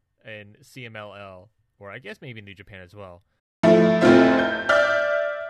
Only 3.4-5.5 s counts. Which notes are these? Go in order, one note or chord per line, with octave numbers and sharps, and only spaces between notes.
F3 A3 E4
F1 A2 C4 F4 C5 E5
G6
D5 E5 F6 G6 A6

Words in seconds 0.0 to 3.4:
in CMLL, or I guess maybe New Japan as well,